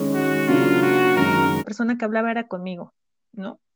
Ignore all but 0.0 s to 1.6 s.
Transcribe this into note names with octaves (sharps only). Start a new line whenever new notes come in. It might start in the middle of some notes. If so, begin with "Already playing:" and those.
Already playing: D#3 G#3 C#4
F#4
C#3 F#3 A#3 D4 F4
F#4
F#2 D#3 G#3 A#4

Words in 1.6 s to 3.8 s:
persona que hablaba era conmigo, ¿no?